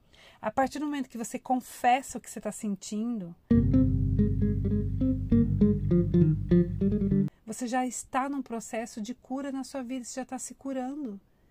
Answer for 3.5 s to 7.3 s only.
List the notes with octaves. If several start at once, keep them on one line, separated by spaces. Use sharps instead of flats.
G1 F2 C3 A#3
C4
G#3
G#3
G3
G#3
C4
G#1 G2 D3 A#3
G#3
F3
F3
D#3
F3
G3
G#3
G3
D3 G3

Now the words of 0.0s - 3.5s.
A partir do momento que você confessa o que você está sentindo,